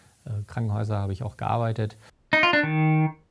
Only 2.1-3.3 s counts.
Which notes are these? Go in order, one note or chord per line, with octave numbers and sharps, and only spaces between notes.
D#4
F4
D4
D#3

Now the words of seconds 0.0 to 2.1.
äh, Krankenhäuser habe ich auch gearbeitet.